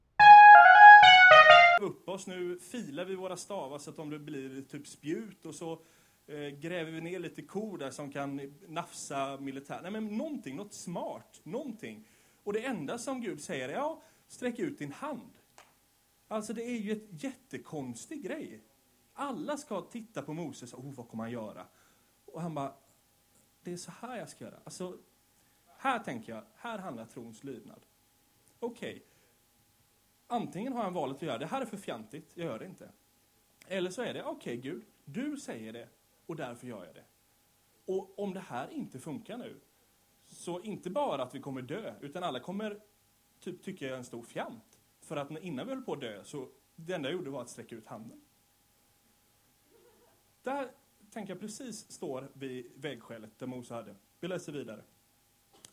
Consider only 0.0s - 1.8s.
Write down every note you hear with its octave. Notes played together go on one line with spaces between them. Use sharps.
G#5
F5
F#5
G#5
F#5
D#5
F5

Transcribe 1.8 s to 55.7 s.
vi upp oss, nu filar vi våra stavar så att de blir typ spjut och så Eh, gräver vi ner lite kor där som kan nafsa militär. Nej, men någonting, något smart, någonting. Och det enda som Gud säger är, ja, sträck ut din hand. Alltså det är ju ett jättekonstig grej. Alla ska titta på Moses, oh, vad kommer han göra? Och han bara, det är så här jag ska göra. Alltså, här tänker jag, här handlar trons lydnad. Okej, okay. antingen har han valet att göra det här är för fjantigt, jag gör det inte. Eller så är det, okej okay, Gud, du säger det, och därför gör jag det. Och om det här inte funkar nu, så inte bara att vi kommer dö, utan alla kommer typ tycka jag är en stor fjant. För att innan vi höll på att dö, så det enda jag gjorde var att sträcka ut handen. Där tänker jag precis står vid vägskälet där Mose hade. Vi läser vidare.